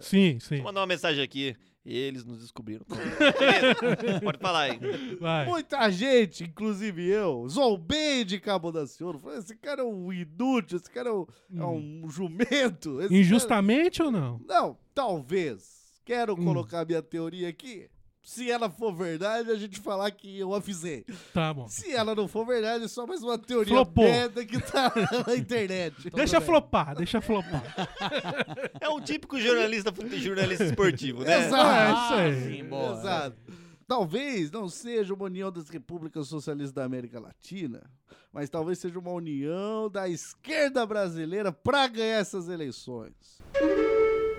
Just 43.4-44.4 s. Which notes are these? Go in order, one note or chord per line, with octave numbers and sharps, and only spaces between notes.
C#5
D#4
G4
A4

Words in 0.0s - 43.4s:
Sim, sim. Vou mandar uma mensagem aqui. Eles nos descobriram. Pode falar aí. Vai. Muita gente, inclusive eu, zombei de Cabo da Ciolo. Falei, esse cara é um inútil, esse cara é um, é um jumento. Injustamente ou não? cara- Não, talvez. Quero Hum. colocar minha teoria aqui. Se ela for verdade, a gente falar que eu avisei. Tá bom. Se ela não for verdade, é só mais uma teoria Flopou. merda que tá na internet. Deixa flopar, deixa flopar. É um típico jornalista, jornalista esportivo, né? Exato. É isso aí. Sim, boa. Exato. Talvez não seja uma união das repúblicas socialistas da América Latina, mas talvez seja uma união da esquerda brasileira para ganhar essas eleições.